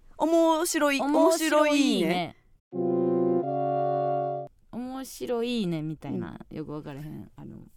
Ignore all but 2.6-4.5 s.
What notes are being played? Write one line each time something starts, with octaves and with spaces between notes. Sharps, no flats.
C3 F#3 B3 C4 F4
C#3 F#4 D5 F5